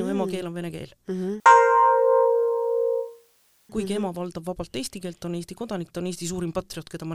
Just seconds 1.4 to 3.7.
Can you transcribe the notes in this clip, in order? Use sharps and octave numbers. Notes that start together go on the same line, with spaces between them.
A#4 C5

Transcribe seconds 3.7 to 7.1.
kuigi -hmm. ema valdab vabalt eesti keelt, on Eesti kodanik, ta on Eesti suurim patrioot, keda ma